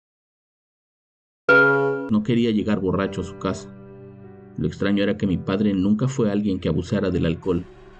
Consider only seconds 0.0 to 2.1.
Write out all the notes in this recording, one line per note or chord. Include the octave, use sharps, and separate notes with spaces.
C#3 B4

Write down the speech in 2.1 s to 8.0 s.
no quería llegar borracho a su casa. Lo extraño era que mi padre nunca fue alguien que abusara del alcohol.